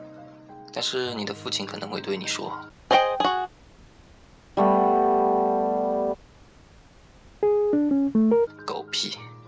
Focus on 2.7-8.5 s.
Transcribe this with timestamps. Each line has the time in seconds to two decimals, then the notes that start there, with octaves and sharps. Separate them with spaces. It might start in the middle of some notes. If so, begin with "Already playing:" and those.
2.91 G#4 C5 D#5 F5 G5
3.20 F#4 G#4
4.57 G3 A3 B3
7.43 G#4
7.73 D4
7.91 C#4
8.15 A3
8.31 A#4